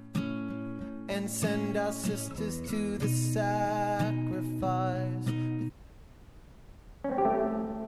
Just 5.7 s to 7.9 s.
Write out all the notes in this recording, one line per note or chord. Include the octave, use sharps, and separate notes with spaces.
C#4
C4
G4
A3